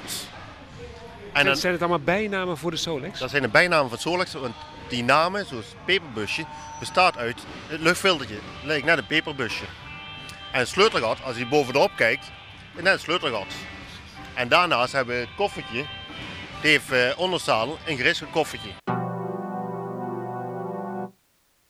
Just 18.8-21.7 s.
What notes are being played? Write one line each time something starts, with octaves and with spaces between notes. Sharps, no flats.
B2 F3 G3 F#4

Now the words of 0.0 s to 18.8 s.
En Zijn, dan, zijn het allemaal bijnamen voor de Solex? dat zijn de bijnamen van Solex. Want die namen, zoals het peperbusje, bestaat uit het luchtfiltertje. Lijkt net een peperbusje. En het sleutelgat, als je bovenop kijkt, is net een sleutelgat. En daarnaast hebben we het koffertje. Die heeft eh onderzadel een gerispeld koffertje.